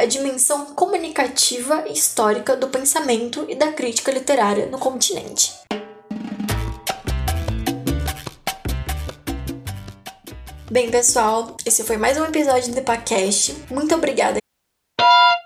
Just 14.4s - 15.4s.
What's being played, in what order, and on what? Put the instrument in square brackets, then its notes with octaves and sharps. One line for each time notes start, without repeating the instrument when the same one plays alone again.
[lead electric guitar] F5 [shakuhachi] B5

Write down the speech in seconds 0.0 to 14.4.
dimensão comunicativa e histórica do pensamento e da crítica literária no continente. Bem, pessoal, esse foi mais um episódio do podcast. Muito obrigada